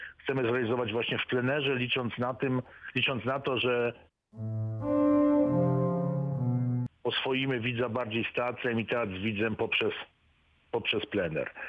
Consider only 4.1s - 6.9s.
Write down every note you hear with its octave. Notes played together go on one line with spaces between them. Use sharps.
A2
C4 D4
C3 F3
C#3
B2